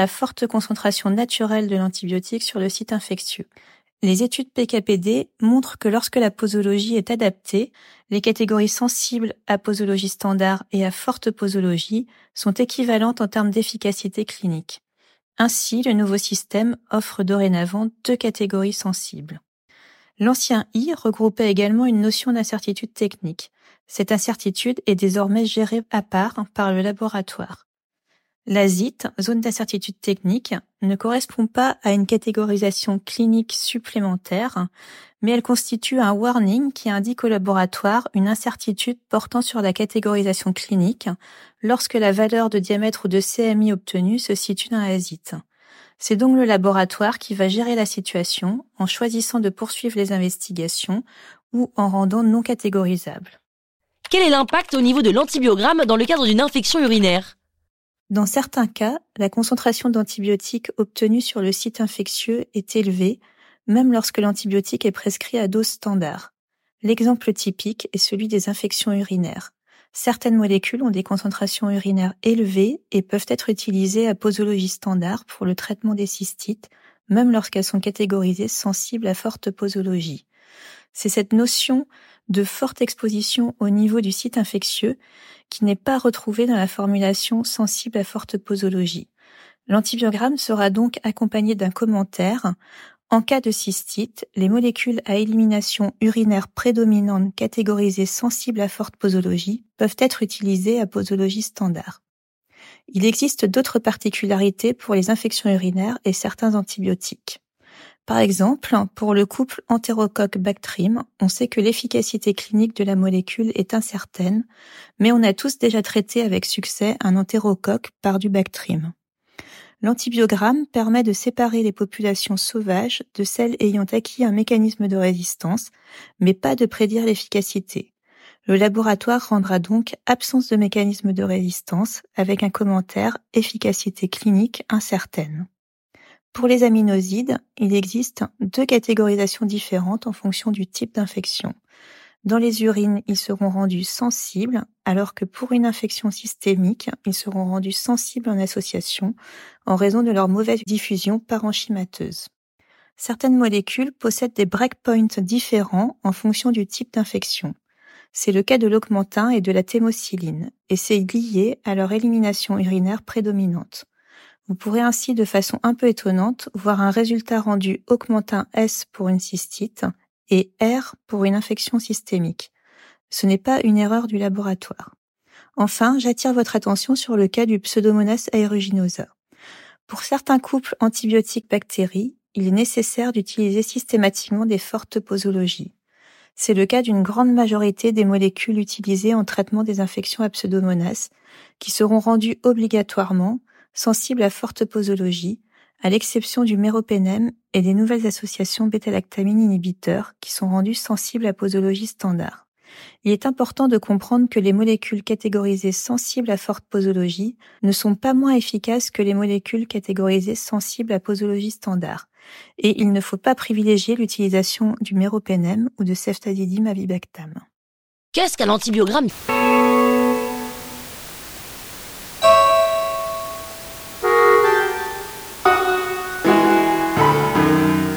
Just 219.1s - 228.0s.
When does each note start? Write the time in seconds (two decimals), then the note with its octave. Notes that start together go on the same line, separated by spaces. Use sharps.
219.29 B3 A4 C#5
222.22 C#5 E5 G5
224.03 F#4 G#4 A#4
224.44 G4 G5 A5
225.45 F#4 F#5 D#6
226.24 E3 G#3 F#4
226.97 D2 A4 B5
227.35 F#2 D#3